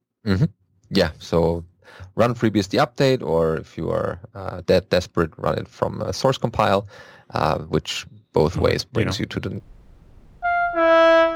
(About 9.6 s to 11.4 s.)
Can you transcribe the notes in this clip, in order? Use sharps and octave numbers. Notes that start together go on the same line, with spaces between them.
F5
E4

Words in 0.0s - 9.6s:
Mm-hmm. Yeah. So run FreeBSD update, or if you are uh, that desperate, run it from source compile, uh, which both ways brings you, know, you, to the new.